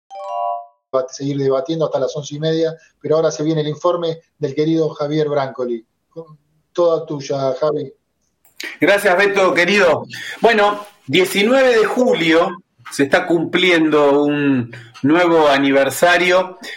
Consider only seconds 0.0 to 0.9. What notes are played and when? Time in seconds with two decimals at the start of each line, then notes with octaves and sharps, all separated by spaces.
0.11 G5
0.15 D5
0.20 C#6
0.24 B5
0.29 F5